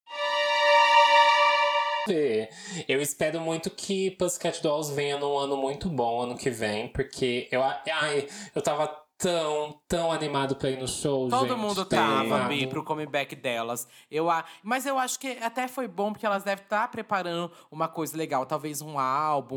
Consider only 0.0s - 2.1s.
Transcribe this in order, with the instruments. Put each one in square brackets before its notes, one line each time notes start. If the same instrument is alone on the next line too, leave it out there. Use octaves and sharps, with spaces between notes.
[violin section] D5 A#5 B5